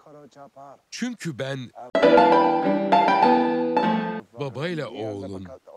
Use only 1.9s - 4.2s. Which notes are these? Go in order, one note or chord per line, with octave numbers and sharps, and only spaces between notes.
E5
E3 B3 D4 B4 D5
F5 A5
G5 B5
E3 G3 D4
F5 A5
G5 B5
E3 B3 A5
A5
F3 A3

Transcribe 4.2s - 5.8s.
babayla oğlun,